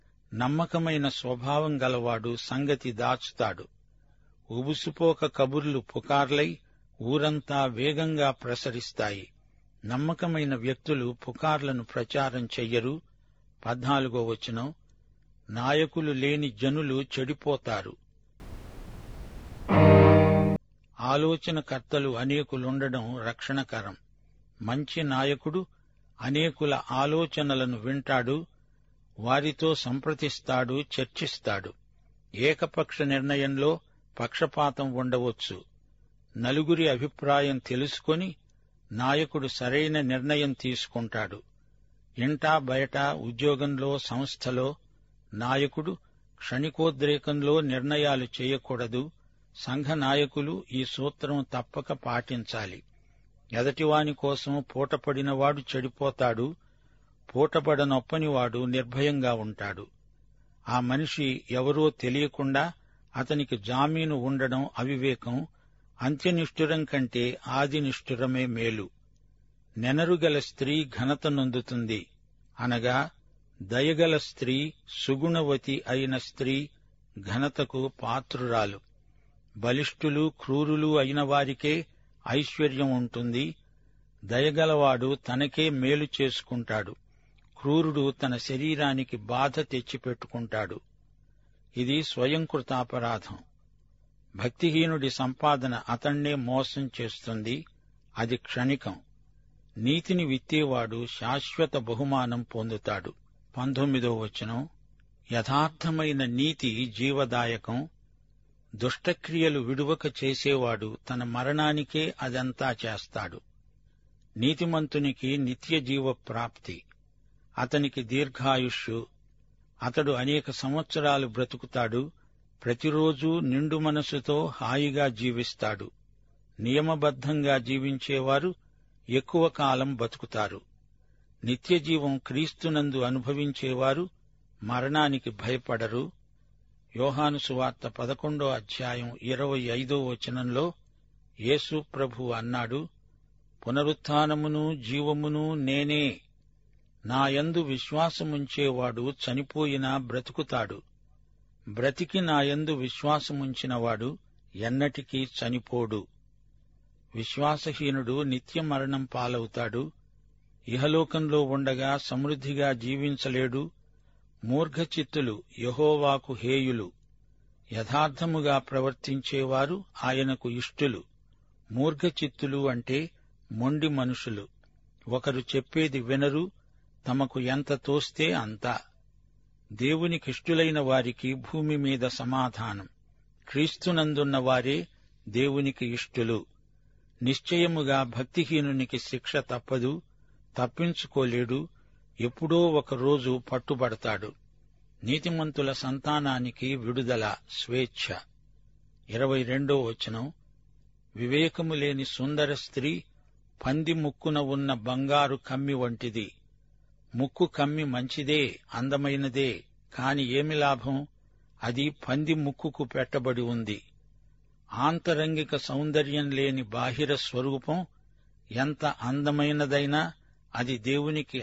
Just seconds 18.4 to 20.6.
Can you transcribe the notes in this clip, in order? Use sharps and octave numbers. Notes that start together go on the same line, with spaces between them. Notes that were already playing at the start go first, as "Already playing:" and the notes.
G2 D#3